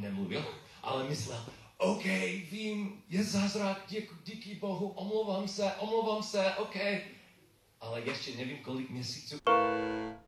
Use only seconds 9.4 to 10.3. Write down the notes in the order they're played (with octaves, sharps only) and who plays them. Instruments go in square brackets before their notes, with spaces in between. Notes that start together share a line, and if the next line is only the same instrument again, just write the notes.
[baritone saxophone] A2 [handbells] E4 B4 [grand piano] A#4 F5 [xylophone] C#6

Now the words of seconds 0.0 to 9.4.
nemluvil, ale myslel, OK, vím, je zázrak, díky, díky Bohu, omlouvám se, omlouvám se, OK. Ale ještě nevím, kolik měsíců